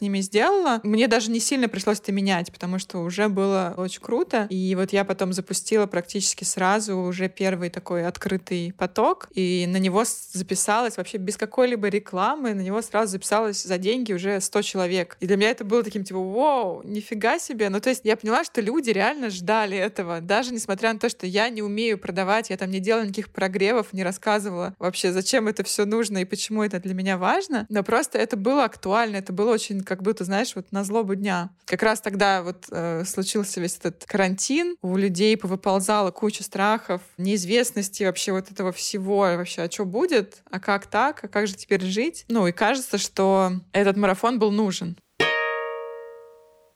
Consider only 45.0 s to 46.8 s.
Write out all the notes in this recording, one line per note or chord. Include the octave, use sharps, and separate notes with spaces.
A#4 C#5 D#5